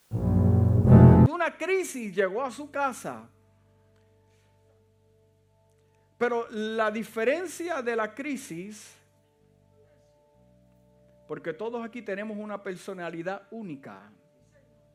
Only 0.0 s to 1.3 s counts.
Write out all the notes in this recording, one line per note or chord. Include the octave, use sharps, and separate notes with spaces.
A#1 F#2
F1 B2 G#3 A3